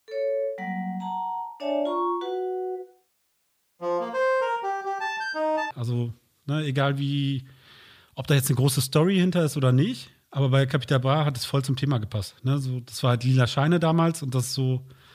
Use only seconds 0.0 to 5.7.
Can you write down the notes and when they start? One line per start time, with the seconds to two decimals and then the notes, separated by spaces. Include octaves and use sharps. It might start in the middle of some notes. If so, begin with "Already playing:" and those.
0.08 A4 C#5
0.58 F#3 G3 A#3 F#5
1.00 F#5 A5 A#5
1.60 D4 C#5 D5 E5 G#5 A5
1.85 F4 A#5 C#6
2.21 F#4 B4 F#5
3.81 F3
4.00 A#3
4.14 C5
4.41 A#4
4.63 G4
4.85 G4
5.00 A5
5.20 G6
5.35 D#4
5.57 A5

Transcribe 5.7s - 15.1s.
Also, ne, egal wie, ob da jetzt eine große Story hinter ist oder nicht, aber bei Capital Bra hat es voll zum Thema gepasst. Ne? So, das war halt lila Scheine damals und das so,